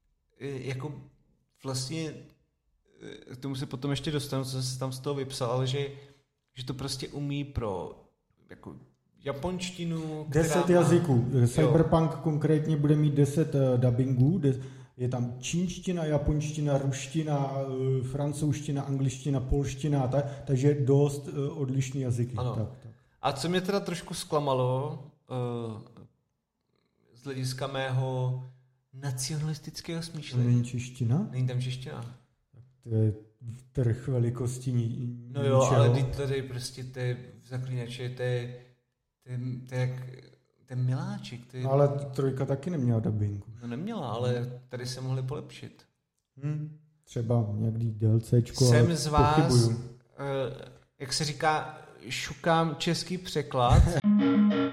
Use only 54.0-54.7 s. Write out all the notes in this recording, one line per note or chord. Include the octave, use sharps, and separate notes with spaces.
G#3
C#4 A#4 D#5
G#3
C#4 A#4 D#5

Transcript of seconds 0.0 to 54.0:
i jako vlastně eh, k tomu se potom ještě dostanu, co se tam z toho vypsal, ale že, že to prostě umí pro jako japonštinu, Deset má- jazyků. Jo. Cyberpunk konkrétně bude mít deset uh, dubbingů. De- je tam čínština, japonština, ruština, uh, francouzština, angličtina, polština, a tak, takže dost uh, odlišný jazyky. Ano. Tak, tak. A co mě teda trošku zklamalo, uh, z hlediska mého nacionalistického smýšlení. není čeština? Není tam čeština. To je trh velikosti ni, No jo, ničeho. ale teď tady prostě to je v zaklínači, to je, to je, to je jak, je miláček, je, No, ale trojka taky neměla dubbingu. no neměla, ale tady se mohli polepšit. Hm. Třeba nějaký DLCčko, Jsem ale z vás, pochybuju. eh, jak se říká, šukám český překlad,